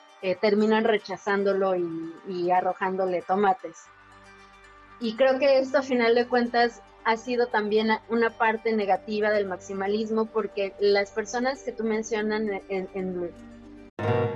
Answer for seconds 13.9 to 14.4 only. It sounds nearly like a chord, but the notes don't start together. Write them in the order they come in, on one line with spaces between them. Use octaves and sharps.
G#2 D#3 B2